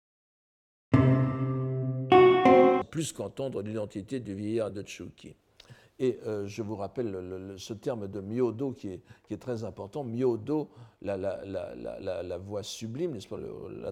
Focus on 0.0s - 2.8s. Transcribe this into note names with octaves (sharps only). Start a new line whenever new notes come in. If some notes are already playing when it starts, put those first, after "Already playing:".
C3
F#4
C4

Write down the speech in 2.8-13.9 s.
plus qu'entendre l'identité du vieillard de Tchuki. Et euh, je vous rappelle ce terme de myodo qui est, qui est très important. Myodo, la, la, voix sublime, n'est-ce pas, la